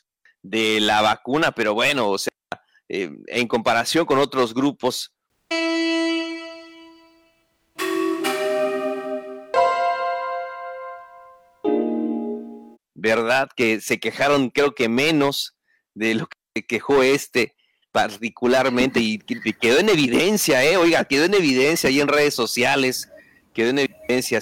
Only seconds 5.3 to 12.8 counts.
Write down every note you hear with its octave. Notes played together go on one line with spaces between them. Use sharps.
E4
E4 F#4
C4 G4 D#5
C5 F5 B5
A#3 D4 D#4 F4 G#4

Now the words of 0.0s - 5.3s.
de la vacuna, pero bueno, o sea, eh, en comparación con otros grupos,